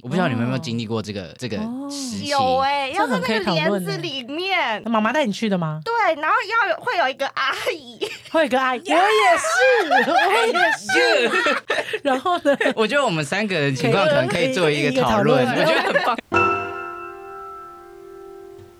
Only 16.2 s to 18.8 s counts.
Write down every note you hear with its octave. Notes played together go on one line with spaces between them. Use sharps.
F4 G4 E6 F6 E7